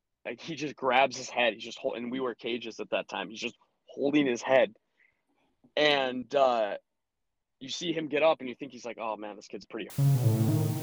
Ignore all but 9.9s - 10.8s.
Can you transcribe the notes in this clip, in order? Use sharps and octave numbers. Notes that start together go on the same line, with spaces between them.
C#3
B2
A2
D#3